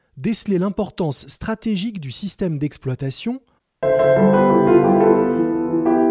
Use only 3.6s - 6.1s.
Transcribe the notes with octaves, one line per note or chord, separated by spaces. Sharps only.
D3 C5 E5
D3 C5 E5
G3 A4 C5
C5
B3 G4 B4
D3 E4 G4
D3 F4
G3 E4 G4
B3 F4 A4
B3
E3
B3
E3
B3 E4 G4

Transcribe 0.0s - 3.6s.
déceler l'importance stratégique du système d'exploitation,